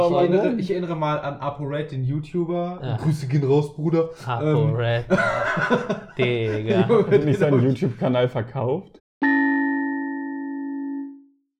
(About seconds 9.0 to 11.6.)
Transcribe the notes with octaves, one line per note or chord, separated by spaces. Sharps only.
C#4 E4 A5 A6 A#6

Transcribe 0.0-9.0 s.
ich Ich erinnere, ich erinnere mal an ApoRed, den YouTuber. Ja. Grüße gehen raus, Bruder. Apo Ähm, Red. Digga. Hat nicht seinen YouTube-Kanal verkauft?